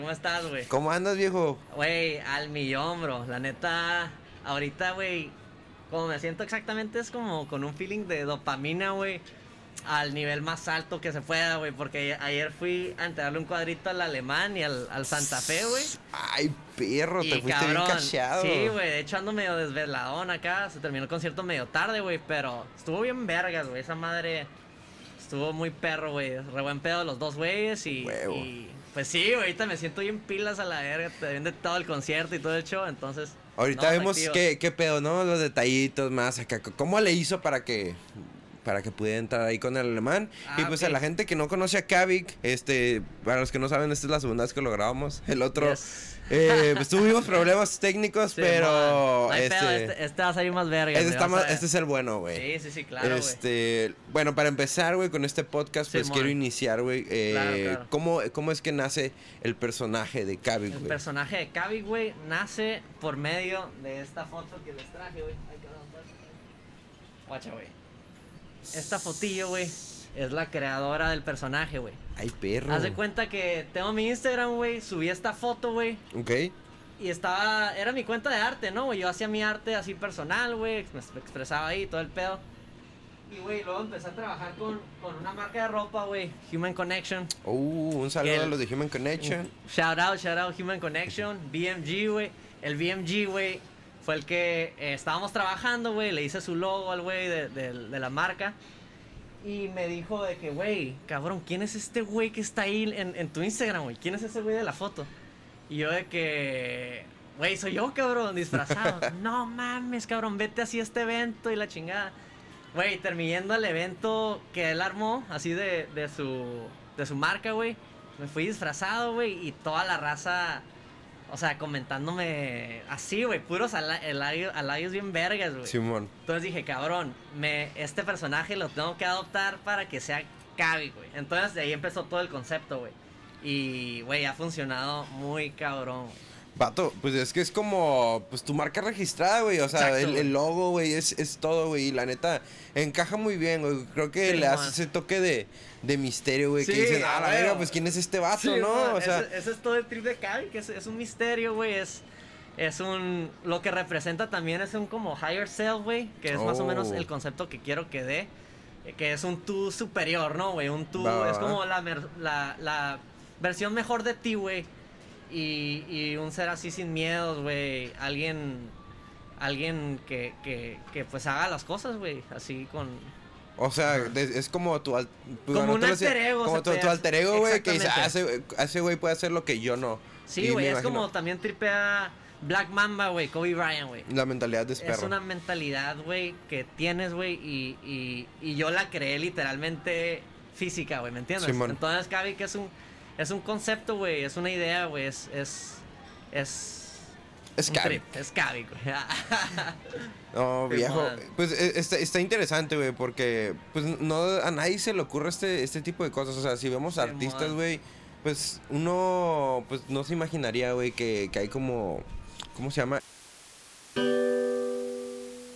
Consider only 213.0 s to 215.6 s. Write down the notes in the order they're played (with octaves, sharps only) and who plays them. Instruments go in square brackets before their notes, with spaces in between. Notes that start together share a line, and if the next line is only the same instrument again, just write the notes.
[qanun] B3 G4 D5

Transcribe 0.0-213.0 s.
¿Cómo estás, güey? ¿Cómo andas, viejo? Güey, al millón, bro. La neta, ahorita, güey, como me siento exactamente es como con un feeling de dopamina, güey. Al nivel más alto que se pueda, güey. Porque ayer fui a entregarle un cuadrito al alemán y al, al Santa Fe, güey. Ay, perro, te fuiste bien cacheado. Sí, güey, de hecho ando medio desveladón acá. Se terminó el concierto medio tarde, güey, pero estuvo bien vergas, güey. Esa madre estuvo muy perro, güey. Re buen pedo los dos güeyes y, y, pues sí, güey, ahorita me siento bien pilas a la verga. Te vende todo el concierto y todo el show, entonces. Ahorita no, vemos qué, qué pedo, ¿no? Los detallitos más acá. ¿Cómo le hizo para que para que pudiera entrar ahí con el alemán? Ah, y pues a la gente que no conoce a Kavik, este, para los que no saben, esta es la segunda vez que lo grabamos. El otro, Yes. Eh, pues tuvimos problemas técnicos, Sí, pero. No este, pedo, este, este va a salir más verga. este, está más- este es el bueno, güey. Sí, sí, sí, claro, este, bueno, para empezar, güey, con este podcast, pues quiero iniciar, güey. eh, Claro, claro. ¿cómo, ¿Cómo es que nace el personaje de El güey? personaje de Cavi, güey, nace por medio de esta foto que les traje, güey. Pues. Guacha, güey. Esta fotillo, güey, es la creadora del personaje, güey. Ay, perro. Haz de cuenta que tengo mi Instagram, güey, subí esta foto, güey, Ok. y estaba, era mi cuenta de arte, ¿no? Yo hacía mi arte así personal, güey, me expresaba ahí, todo el pedo. Y, güey, luego empecé a trabajar con, con una marca de ropa, güey, Human Connection. Uh, un saludo el- a los de Human Connection. Shout out, shout out Human Connection, BMG, güey. El BMG, güey, fue el que eh, estábamos trabajando, güey. Le hice su logo al güey de, de- de la marca. Y me dijo de que, güey, cabrón, ¿quién es este güey que está ahí en, en tu Instagram, güey? ¿Quién es ese güey de la foto? Y yo de que, güey, soy yo, cabrón, disfrazado. no mames, cabrón, vete así a este evento y la chingada. Güey, terminando el evento que él armó, así de, de su, de su marca, güey. Me fui disfrazado, güey, y toda la raza, o sea, comentándome así, güey, puros ala- halagos halagos bien vergas, güey. Simón. Entonces dije, cabrón, me, este personaje lo tengo que adoptar para que sea Cavi, güey. Entonces de ahí empezó todo el concepto, güey. Y, güey, ha funcionado muy cabrón, güey. Vato, pues es que es como, pues tu marca registrada, güey. O sea, Exacto, el, logo, güey, es, es todo, güey. Y la neta, encaja muy bien, güey. Creo que Sí, le hace ese toque de, de misterio, güey. que Sí, dicen, ah, la verga, pues quién es este vato, Sí, ¿no? man, O sea, ese, ese es todo el trip de Cavi, que es, es un misterio, güey. Es, es un. Lo que representa también es un como higher self, güey. Que es más o menos Oh. el concepto que quiero que dé. Que es un tú superior, ¿no, güey? Un tú. Va, es como la, la, la versión mejor de ti, güey. Y, y un ser así sin miedos, güey. Alguien. Alguien que, que, que pues haga las cosas, güey. Así con. o sea, de- es como tu. al- pues, Como un alter ego, Como tu, tu alter ego, güey, que dice, ah, Exactamente. ese, güey puede hacer lo que yo no. Sí, güey. Es imagino, como también tripea Black Mamba, güey. Kobe Bryant, güey. La mentalidad de Es perro. una mentalidad, güey, que tienes, güey, y, y, y yo la creé literalmente física, güey, ¿me entiendes? Simón. Entonces, Cavi, que es un, es un concepto, güey, es una idea, güey, es, es, es... Es un Cavi. trip, Es Cavi, güey. No, viejo. Pues eh, está, está interesante, güey, porque pues no a nadie se le ocurre este, este tipo de cosas. O sea, si vemos artistas, güey, pues uno pues no se imaginaría, güey, que, que hay como ¿cómo se llama?